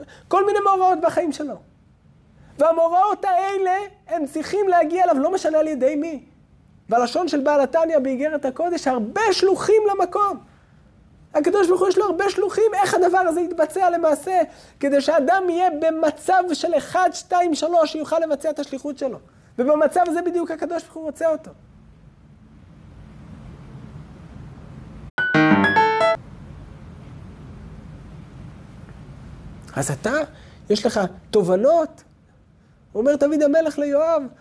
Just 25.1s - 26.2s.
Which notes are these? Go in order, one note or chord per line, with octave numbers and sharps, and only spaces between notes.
F#6
D#3
G2
G#6
A4
E5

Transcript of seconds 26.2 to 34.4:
אז אתה, יש לך תובנות, אומר דוד המלך ליואב,